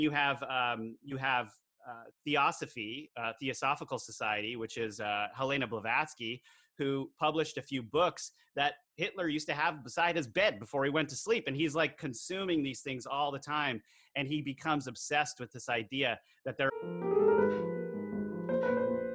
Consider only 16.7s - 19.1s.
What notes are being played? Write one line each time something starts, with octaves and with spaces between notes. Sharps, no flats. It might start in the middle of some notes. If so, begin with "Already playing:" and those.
Already playing: A4 A#4
F3
A#3 G4
G#4
G#2 A4
A#4
G#1 B4
F3
A#3
G#2
G#1
F3
A#1 C5
B4
A#2
C5
A#1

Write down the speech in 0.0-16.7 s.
you have um, you have uh, Theosophy, uh, Theosophical Society, which is uh, Helena Blavatsky, who published a few books that Hitler used to have beside his bed before he went to sleep, and he's like consuming these things all the time, and he becomes obsessed with this idea that there